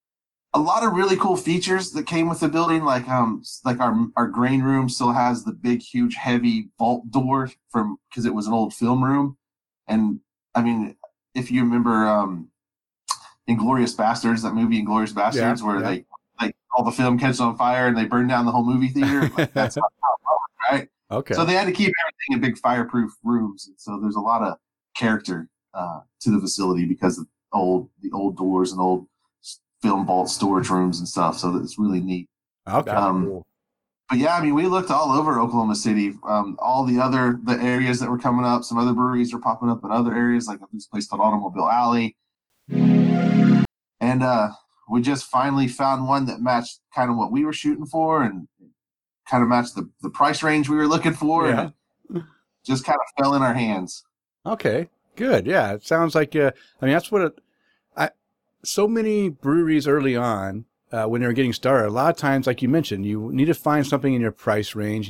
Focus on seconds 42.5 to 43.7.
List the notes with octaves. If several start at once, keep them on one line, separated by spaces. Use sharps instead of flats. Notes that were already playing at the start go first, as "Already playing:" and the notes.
C#3 F3 G#3 B3
F5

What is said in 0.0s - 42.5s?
a lot of really cool features that came with the building, like um, like our our grain room still has the big, huge, heavy vault door from because it was an old film room, and I mean, if you remember um, Inglourious Basterds, that movie Inglourious Basterds, yeah, where yeah. they like all the film catches on fire and they burn down the whole movie theater. Like, that's not how it right? Okay. So they had to keep everything in big fireproof rooms, and so there's a lot of character uh, to the facility because of old the old doors and old film vault storage rooms and stuff. So it's really neat. Okay. Um, cool. But yeah, I mean, we looked all over Oklahoma City. Um, all the other the areas that were coming up. Some other breweries are popping up in other areas, like this place called Automobile Alley.